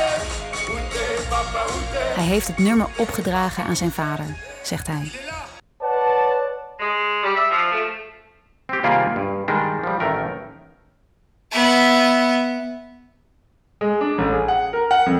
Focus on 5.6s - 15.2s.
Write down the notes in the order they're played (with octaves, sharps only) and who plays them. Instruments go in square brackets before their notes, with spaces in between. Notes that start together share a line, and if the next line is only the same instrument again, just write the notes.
[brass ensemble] B4 C#5 D5 F#5 A5
[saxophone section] G#3
G3
E5
F3
A3
[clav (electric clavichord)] C4 G4
C3 D#3 G3 A#3 F4 G#4
G2
D#3 G3 G#3 D4
F3 G3
A1 D#3 A3 A#4
[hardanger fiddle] B3 E5
[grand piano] G#3
D4
A1
G#4
F#5
A#4
F#5
F2